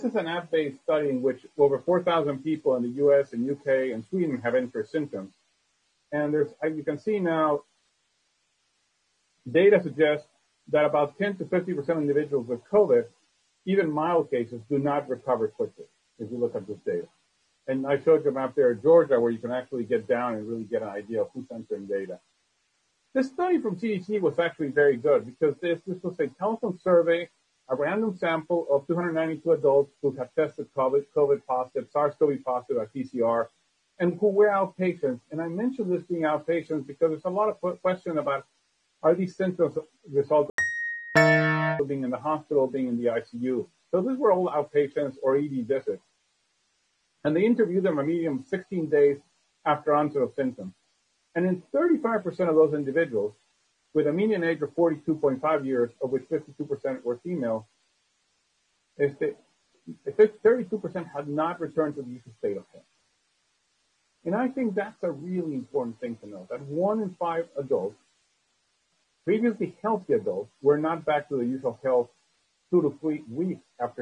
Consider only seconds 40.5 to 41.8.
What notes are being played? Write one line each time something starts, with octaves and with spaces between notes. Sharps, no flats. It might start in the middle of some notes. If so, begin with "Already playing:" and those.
A#6
D#3 E5 A6 C#7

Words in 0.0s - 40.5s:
is an app-based study in which over 4,000 people in the US and UK and Sweden have entered symptoms. And there's, as you can see now, data suggests that about 10 to 50% of individuals with COVID even mild cases do not recover quickly if you look at this data. And I showed you a map there in Georgia where you can actually get down and really get an idea of who's entering data. This study from CDC was actually very good because this, this was a telephone survey, a random sample of 292 adults who have tested COVID, COVID positive, SARS-CoV positive at PCR, and who were outpatients. And I mentioned this being outpatients because there's a lot of question about are these symptoms a result